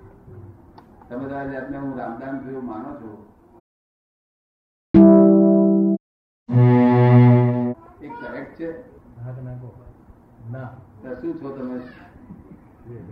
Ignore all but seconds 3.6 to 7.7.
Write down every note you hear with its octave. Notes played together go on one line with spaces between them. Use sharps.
G3 E4
B2